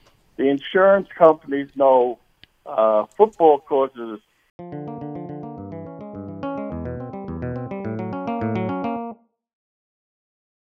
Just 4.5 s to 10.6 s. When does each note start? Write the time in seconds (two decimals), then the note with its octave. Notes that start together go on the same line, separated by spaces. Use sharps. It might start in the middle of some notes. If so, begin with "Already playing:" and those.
4.59 F3
4.72 D3
4.88 A#3
5.01 D3
5.15 F3
5.29 D3
5.43 A#3
5.58 G2
5.72 E3
5.87 C#4
6.01 G#3
6.15 G2
6.28 E3
6.43 C#4
6.58 G#3
6.72 E2
6.85 B2
7.00 C4
7.13 G3
7.28 E2
7.42 B2
7.56 C4
7.71 G3
7.85 A2
7.99 F#3
8.13 C#4
8.27 A#3
8.41 A2
8.55 F#3
8.69 C#4
8.84 A#3